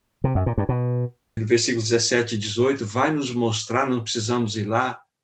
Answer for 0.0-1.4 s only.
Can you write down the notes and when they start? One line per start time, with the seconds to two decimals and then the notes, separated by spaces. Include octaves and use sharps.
0.24 C3
0.35 F#2
0.46 A#2
0.58 G2
0.69 B2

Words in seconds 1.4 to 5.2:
no versículo 17 e 18, vai nos mostrar, não precisamos ir lá,